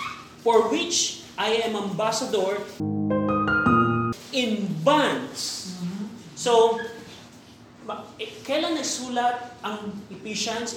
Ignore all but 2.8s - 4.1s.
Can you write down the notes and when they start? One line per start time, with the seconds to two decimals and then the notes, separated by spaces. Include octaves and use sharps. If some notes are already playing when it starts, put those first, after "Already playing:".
Already playing: G#2 D#3
3.10 C5
3.29 D#6
3.48 F6
3.66 A#2 D#6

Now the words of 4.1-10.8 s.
in bonds. So, eh, kailan nagsulat ang Ephesians?